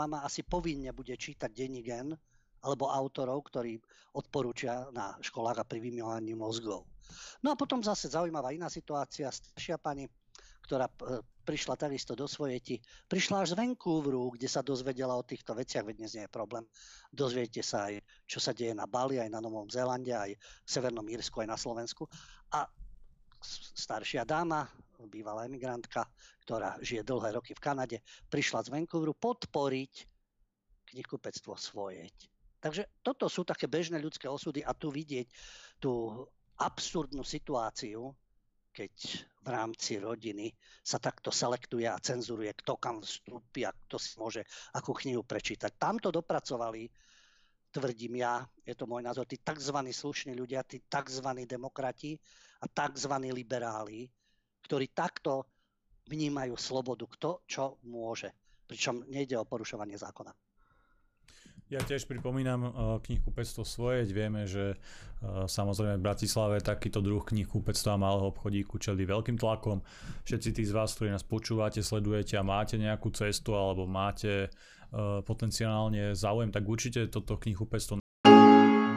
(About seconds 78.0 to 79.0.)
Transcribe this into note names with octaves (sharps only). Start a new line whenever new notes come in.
A2 C#4 G#4 F7